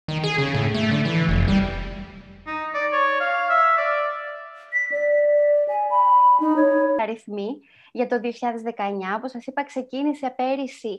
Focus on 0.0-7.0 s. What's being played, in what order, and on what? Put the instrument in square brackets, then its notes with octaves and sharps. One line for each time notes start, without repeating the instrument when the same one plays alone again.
[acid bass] D#3
G#4
C#3
A2
A3
D3
E3
F1
G3
[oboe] D#4
D5
C#5
F5
E5
D5
[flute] B6
D5
G#5
B5
D#4
C#5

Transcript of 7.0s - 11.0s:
αριθμοί για το 2019. Όπως σας είπα, ξεκίνησε πέρυσι